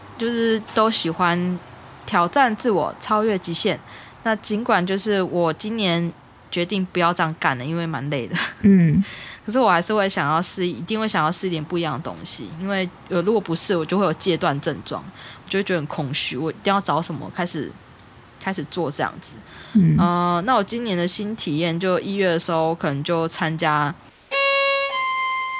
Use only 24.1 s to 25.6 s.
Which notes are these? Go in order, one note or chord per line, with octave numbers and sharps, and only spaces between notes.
C#5
C6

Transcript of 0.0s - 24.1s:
就是都喜欢挑战自我，超越极限。那尽管就是我今年决定不要这样干了，因为蛮累的。嗯，可是我还是会想要试，一定会想要试一点不一样的东西。因为呃，如果不试，我就会有戒断症状，我就会觉得很空虚。我一定要找什么开始。开始做这样子，嗯、呃，那我今年的新体验就一月的时候，可能就参加